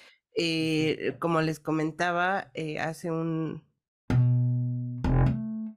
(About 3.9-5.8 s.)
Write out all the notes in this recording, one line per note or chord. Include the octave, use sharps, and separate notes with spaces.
B2
F1
A3